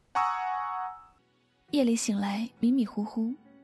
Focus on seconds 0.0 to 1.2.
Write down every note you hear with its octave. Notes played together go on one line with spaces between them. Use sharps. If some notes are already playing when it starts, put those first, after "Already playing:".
F#5 G#5 A#5 C#6 D#6 E6